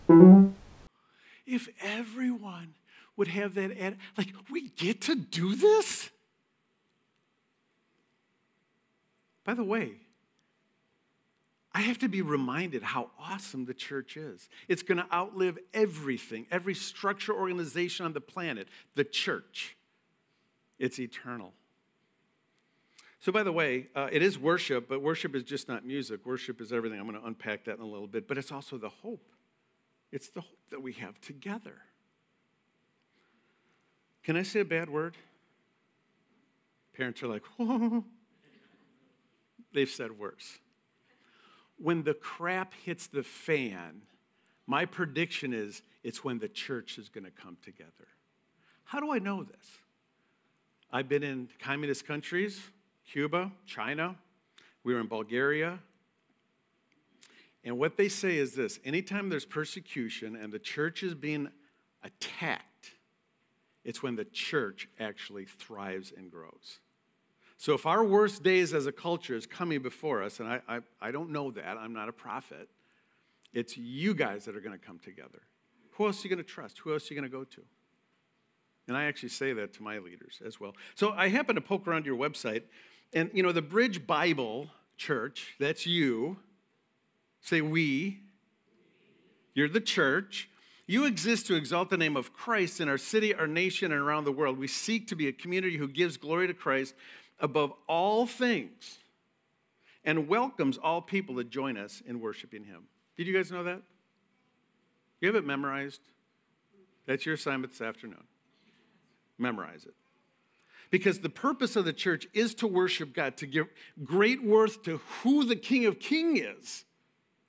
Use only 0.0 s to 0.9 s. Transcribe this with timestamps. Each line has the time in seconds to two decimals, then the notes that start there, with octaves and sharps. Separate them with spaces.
0.09 E3
0.20 F#3
0.31 G3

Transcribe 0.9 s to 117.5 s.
if everyone would have that, ad- like, we get to do this? By the way, I have to be reminded how awesome the church is. It's going to outlive everything, every structure, organization on the planet, the church. It's eternal. So, by the way, uh, it is worship, but worship is just not music. Worship is everything. I'm going to unpack that in a little bit, but it's also the hope. It's the hope that we have together. Can I say a bad word? Parents are like, whoa. They've said worse. When the crap hits the fan, my prediction is it's when the church is going to come together. How do I know this? I've been in communist countries, Cuba, China. We were in Bulgaria. And what they say is this anytime there's persecution and the church is being attacked, it's when the church actually thrives and grows. So if our worst days as a culture is coming before us, and I, I, I don't know that, I'm not a prophet, it's you guys that are going to come together. Who else are you going to trust? Who else are you going to go to? And I actually say that to my leaders as well. So I happen to poke around your website, and you know, the Bridge Bible Church, that's you. Say we. You're the church. You exist to exalt the name of Christ in our city, our nation, and around the world. We seek to be a community who gives glory to Christ above all things. and welcomes all people to join us in worshiping him. Did you guys know that? You have it memorized? That's your assignment this afternoon. Memorize it. Because the purpose of the church is to worship God, to give great worth to who the King of Kings is,